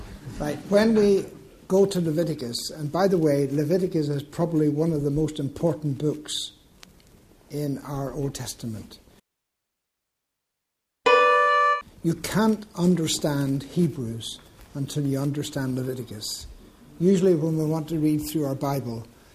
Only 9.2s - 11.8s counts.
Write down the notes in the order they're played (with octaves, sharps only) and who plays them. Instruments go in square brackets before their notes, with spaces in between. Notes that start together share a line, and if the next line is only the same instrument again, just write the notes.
[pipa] B4 [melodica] D5